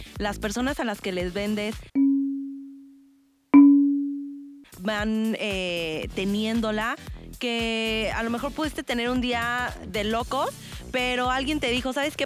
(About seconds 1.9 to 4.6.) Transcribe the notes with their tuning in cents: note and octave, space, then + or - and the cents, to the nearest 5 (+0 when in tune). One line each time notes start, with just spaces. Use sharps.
C#4 -15
C#4 +35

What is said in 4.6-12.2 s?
van eh, teniéndola. Que a lo mejor pudiste tener un día de locos, pero alguien te dijo, ¿sabes qué?